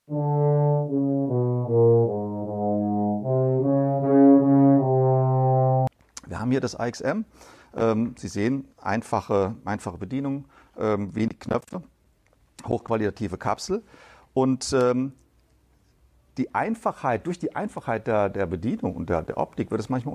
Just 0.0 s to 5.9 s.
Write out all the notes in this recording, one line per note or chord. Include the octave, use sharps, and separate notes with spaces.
D3
C#3
B2
A#2
G#2
G#2
C3
C#3
C#3
C#3
C3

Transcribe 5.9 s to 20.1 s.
Wir haben hier das AXM. Ähm, Sie sehen einfache, einfache Bedienung, ähm, wenig Knöpfe, hochqualitative Kapsel und ähm, die Einfachheit, durch die Einfachheit der, der Bedienung und der, der Optik wird es manchmal